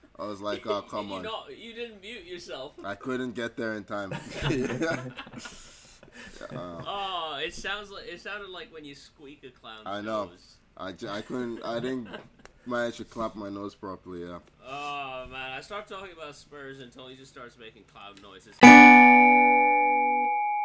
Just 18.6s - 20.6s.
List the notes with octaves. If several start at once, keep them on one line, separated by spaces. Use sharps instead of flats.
B3 D4 G#5 C#7 D7